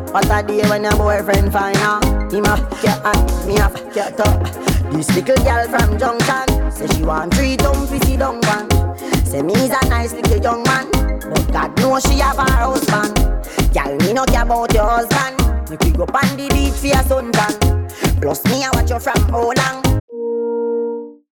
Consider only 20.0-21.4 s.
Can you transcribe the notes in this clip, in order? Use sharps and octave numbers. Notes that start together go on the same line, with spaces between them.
A#3 D4 A#4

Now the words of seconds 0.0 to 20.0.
What a day when your boyfriend find out. Him a get and me a get too. This little girl from Junction say she want three dumb pretty dumb one. Say me's a nice little young man, but God knows she have her husband. Girl, me no care about your husband. Make we go on the beach for your suntan. Plus me I watch you from how long.